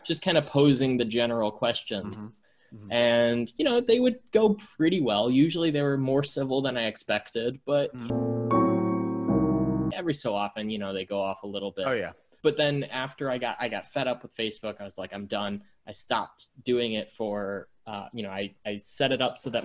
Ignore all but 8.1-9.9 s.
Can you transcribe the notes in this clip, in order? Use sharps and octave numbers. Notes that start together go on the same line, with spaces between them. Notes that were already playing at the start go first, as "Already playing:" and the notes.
Already playing: A#2 A3 C4
A2 F#3 C4 C#6
C2 C3 D#3 F#3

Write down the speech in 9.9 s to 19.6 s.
every so often, you know, they go off a little bit. Oh yeah. But then after I got I got fed up with Facebook, I was like, I'm done. I stopped doing it for uh, you know, I, I set it up so that